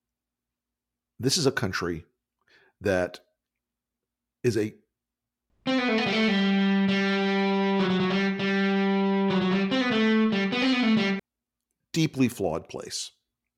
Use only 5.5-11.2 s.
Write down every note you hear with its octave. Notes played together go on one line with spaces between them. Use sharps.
C4
B3
A3
B3
G3
A3
G3
G3
F#3
F#3
F#3
G3
G3
F#3
F#3
G3
C4
B3
A3
G3
B3
C4
B3
A3
G3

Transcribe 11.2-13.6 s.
deeply flawed place.